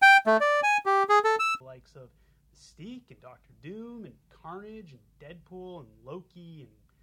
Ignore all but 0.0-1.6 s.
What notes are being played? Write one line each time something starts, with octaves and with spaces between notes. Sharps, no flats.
G5
A3
D5
G#5
G4
G#4
A4
E6